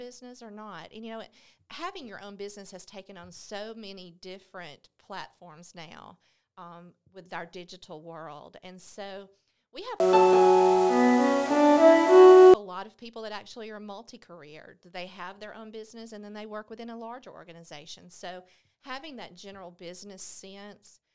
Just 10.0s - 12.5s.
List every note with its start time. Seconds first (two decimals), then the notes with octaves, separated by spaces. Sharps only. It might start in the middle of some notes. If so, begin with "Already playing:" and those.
Already playing: F#3 E5
10.13 A5
10.33 G#5
10.92 B3
11.21 C#4
11.51 D4 A5
11.80 E4
12.10 F#4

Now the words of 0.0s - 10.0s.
business or not. And you know, having your own business has taken on so many different platforms now um, with our digital world. And so, we have